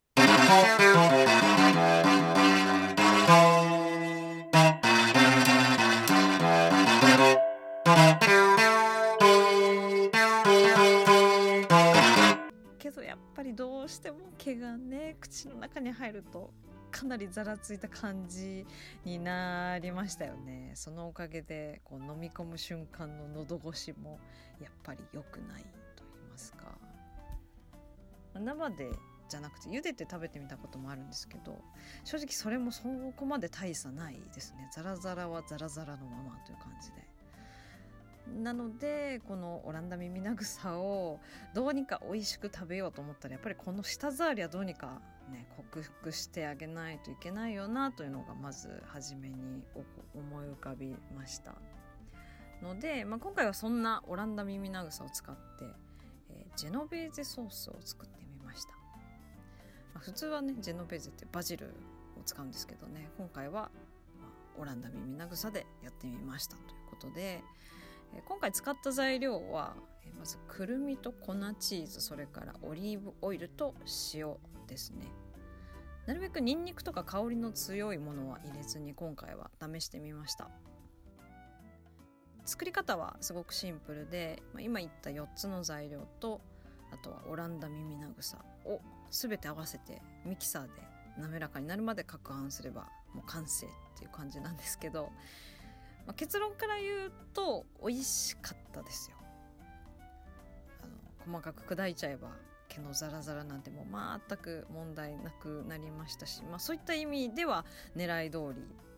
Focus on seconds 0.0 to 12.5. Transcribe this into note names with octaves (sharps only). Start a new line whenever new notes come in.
B2
G2
B2
F#3
A3
G3
E3
C3
A2
G2
F#2
E2
F#2
E2
F#2
G2
E3
D#3
A2
B2
B2
A2
F#2
E2
F#2
A2
B2
C3
E3
D#3
A3
G3
A3
G3
A3
G3
A3
G3
G3
E3
G2
A2
G2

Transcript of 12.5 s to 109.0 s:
けどやっぱりどうしても毛がね口の中に入るとかなりざらついた感じになりましたよね。そのおかげでこう飲み込む瞬間の喉越しもやっぱり良くないと言いますか。生でじゃなくて茹でて食べてみたこともあるんですけど正直それもそこまで大差ないですね。ザラザラはザラザラのままという感じで。なのでこのオランダ耳なぐさをどうにか美味しく食べようと思ったらやっぱりこの舌触りはどうにかね克服してあげないといけないよなというのがまず初めに思い浮かびましたので、まあ、今回はそんなオランダ耳なぐさを使って、えー、ジェノベーゼソースを作ってみました、まあ、普通はねジェノベーゼってバジルを使うんですけどね今回は、オランダ耳なぐさでやってみましたということで、今回使った材料はまずくるみと粉チーズそれからオリーブオイルと塩ですね。なるべくニンニクとか香りの強いものは入れずに今回は試してみました。作り方はすごくシンプルで今言った4つの材料と あとはオランダ耳なぐさを全て合わせてミキサーで滑らかになるまで攪拌すればもう完成っていう感じなんですけどまあ、結論から言うと美味しかったですよ。あの細かく砕いちゃえば毛のザラザラなんてもう全く問題なくなりましたし、まあ、そういった意味では狙い通り